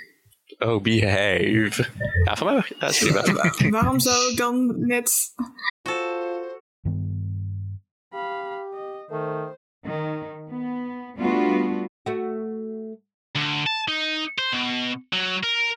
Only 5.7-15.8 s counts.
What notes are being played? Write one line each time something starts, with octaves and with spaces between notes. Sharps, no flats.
F4 F#4 A4 C5
G2 D#3 G3 B3
G4 F5 B5
D#5
D#3 A3 C5
D#3
B3
G3 A3 B3 D4 F4 F#4
A3 F#4
D2
A5
D#4
C5
B2
F#3
A#4